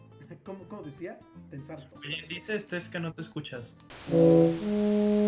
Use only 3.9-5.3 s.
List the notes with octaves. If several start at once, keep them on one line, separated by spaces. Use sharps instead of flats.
E2 C#3 E3
G#3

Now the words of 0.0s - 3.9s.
¿cómo, cómo decía? Te ensarto. Oye, dice Steph que no te escuchas.